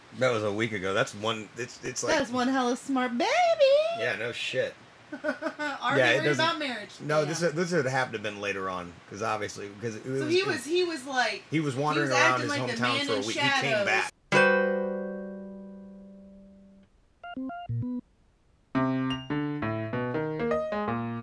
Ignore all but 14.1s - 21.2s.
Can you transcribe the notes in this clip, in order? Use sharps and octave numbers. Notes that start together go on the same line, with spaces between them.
G3 F#4 B4 C5
F5
C4
F5
A#2
B3
C3
F7
D3
A2
B2
D#3
A#3
D#5
G#3
A#2